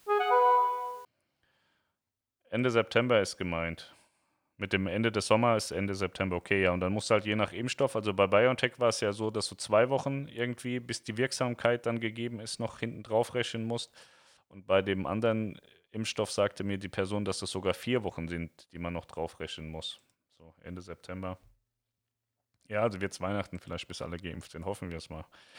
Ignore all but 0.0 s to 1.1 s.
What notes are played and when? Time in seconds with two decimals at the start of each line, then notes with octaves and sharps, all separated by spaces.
0.08 G#4
0.20 F#5
0.31 B4